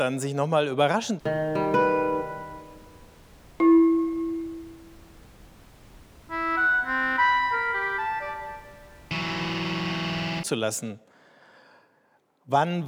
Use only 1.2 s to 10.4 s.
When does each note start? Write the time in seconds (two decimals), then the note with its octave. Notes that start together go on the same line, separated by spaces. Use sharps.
1.25 D#3
1.55 G3
1.74 B4
3.60 E4
6.30 E4
6.57 F#5
6.86 C4
7.18 B5
7.52 A#4
7.73 G4
7.98 A5
8.21 D5
9.11 E3 F#3